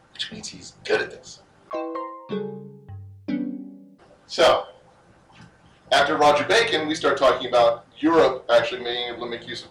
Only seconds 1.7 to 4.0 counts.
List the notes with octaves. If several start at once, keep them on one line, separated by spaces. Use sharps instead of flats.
E4 B4 D#5 G5 C6 C#6
C5 A#5 C6
C#3 F#3 G3 G#4 A4
G2
E3 F#3 G3 B3 C#4 D4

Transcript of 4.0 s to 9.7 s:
So, after Roger Bacon, we start talking about Europe actually being able to make use of